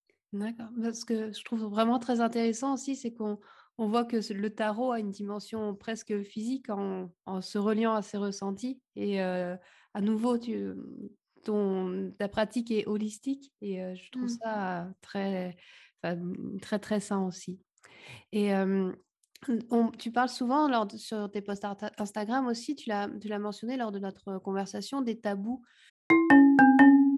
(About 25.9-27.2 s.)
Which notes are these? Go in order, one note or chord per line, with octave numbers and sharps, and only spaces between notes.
E4
C#4
C4
C#4